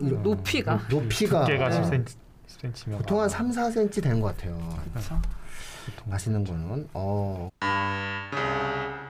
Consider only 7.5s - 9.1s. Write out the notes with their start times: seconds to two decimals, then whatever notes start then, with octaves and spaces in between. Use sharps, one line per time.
7.62 G2
8.32 C2 C#3